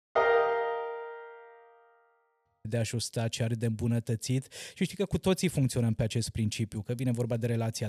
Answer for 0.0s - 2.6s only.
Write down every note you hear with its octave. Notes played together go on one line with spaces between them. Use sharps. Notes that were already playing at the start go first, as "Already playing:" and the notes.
G4 A#4 D#5 F5 D#6